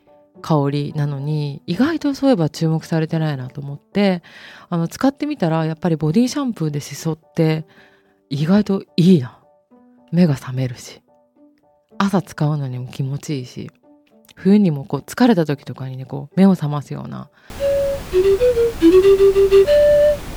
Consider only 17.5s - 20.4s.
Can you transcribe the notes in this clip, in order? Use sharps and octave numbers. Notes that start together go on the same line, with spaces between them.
C#5
F#4
G4
B4
A#4
E4
F#4
G4
G4
G4
G4
D5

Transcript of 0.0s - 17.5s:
香りなのに意外とそういえば注目されてないなと思ってあの使ってみたらやっぱりボディシャンプーでしそって意外といいな。目が覚めるし。朝使うのにも気持ちいいし冬にもこう疲れた時とかにねこう目を覚ますような